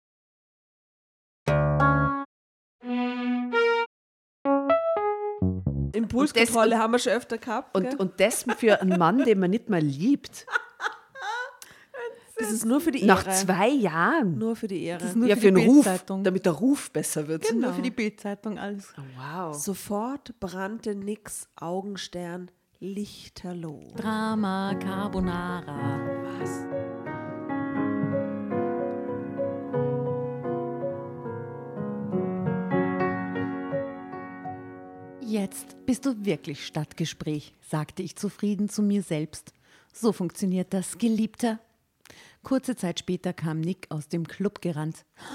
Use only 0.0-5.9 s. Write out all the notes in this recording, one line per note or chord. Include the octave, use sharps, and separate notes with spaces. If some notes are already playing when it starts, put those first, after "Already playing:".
D2
C#4
B3
A#4
C#4
E5
G#4
F#2
C#2